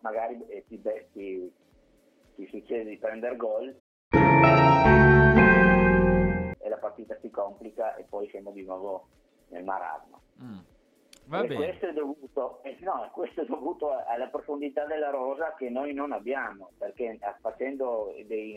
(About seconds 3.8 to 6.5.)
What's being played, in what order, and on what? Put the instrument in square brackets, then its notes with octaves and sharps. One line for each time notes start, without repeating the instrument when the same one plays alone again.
[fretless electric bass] E2 C#3 F3 [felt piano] E3 A4 A#6 [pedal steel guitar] A#4
[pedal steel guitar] E5 A#5 [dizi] G5
[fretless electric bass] C#2 [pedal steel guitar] A3 [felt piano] F#4 A5 A#5 [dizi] G6
[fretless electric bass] E1 F#3 A#3 [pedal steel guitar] G4 C5 G#5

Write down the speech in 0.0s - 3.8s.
magari eh, ti, ti- ti succede di prendere gol